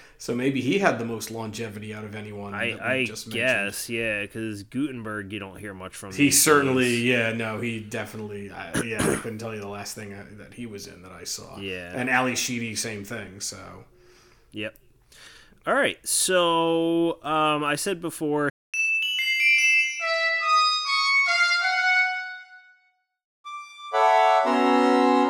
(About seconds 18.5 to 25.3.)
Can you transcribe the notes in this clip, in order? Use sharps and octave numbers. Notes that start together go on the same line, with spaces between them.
E7
F#7
C7
D7
E7
E5
D#6
C#6
F5
F#5
D6
A4 C#5 E5 F#5 B5 D6
B3 C#4 F#4 A#5 C6 E6